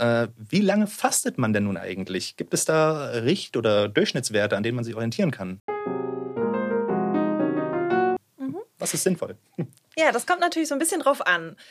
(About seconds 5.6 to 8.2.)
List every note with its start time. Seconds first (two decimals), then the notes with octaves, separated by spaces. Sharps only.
5.68 G#4
5.86 C3 F#3
6.36 A#2 G#3 A#4
6.54 C5
6.70 A#4
6.88 C3 F3 G#3 F#4
7.14 D#4
7.39 C3 D#3 F#3 C#4
7.57 D#4
7.73 F4
7.90 A#2 F#3 F#4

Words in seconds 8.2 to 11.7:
Mhm. Was ist sinnvoll? Ja, das kommt natürlich so ein bisschen drauf an.